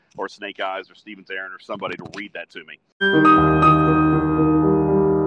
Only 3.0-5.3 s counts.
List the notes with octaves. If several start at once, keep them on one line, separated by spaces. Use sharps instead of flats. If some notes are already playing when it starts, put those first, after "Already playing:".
Already playing: G3 G6
D#3
D#6
D#2
D#3 D#6
D#3
D#3
D#3
G3
G3